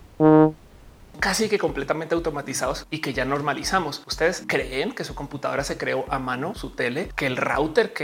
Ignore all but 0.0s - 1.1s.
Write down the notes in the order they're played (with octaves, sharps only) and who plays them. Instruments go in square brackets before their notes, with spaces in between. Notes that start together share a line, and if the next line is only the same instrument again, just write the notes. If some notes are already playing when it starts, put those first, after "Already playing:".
[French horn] D#3